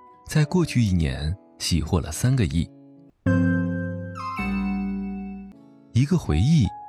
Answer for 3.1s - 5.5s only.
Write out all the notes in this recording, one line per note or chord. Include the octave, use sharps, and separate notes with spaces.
G2 F3 C4 C5 G6
C6 D#6 E6
A#1 G3 F#5 C#7 E7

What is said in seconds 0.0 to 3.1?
在过去一年喜获了三个亿：